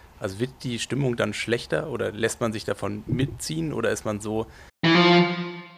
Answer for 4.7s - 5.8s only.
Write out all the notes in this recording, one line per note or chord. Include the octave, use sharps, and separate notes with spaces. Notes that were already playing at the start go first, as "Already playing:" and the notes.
E3
F3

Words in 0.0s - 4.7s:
Also wird die Stimmung dann schlechter oder lässt man sich davon mitziehen oder ist man so,